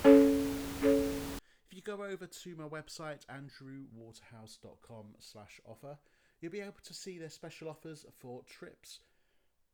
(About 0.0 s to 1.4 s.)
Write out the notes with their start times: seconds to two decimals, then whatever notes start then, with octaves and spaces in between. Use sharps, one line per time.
0.04 C#4 A4 C#5
0.82 C#4 A4 C#5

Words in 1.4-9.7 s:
if you go over to my website, andrewwaterhouse.com slash offer, you'll be able to see their special offers for trips,